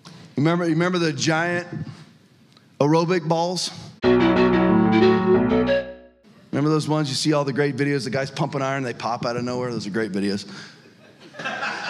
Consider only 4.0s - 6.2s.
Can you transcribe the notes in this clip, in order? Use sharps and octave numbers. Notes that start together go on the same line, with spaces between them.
B1 F#4
F#3 E4
B1 F#4
F#3 E4
A2
A2
E4
F#3 F#4
A2
B1
B1 A4
C#5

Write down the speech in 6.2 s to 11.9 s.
Remember those ones you see all the great videos? The guys pumping iron, they pop out of nowhere. Those are great videos.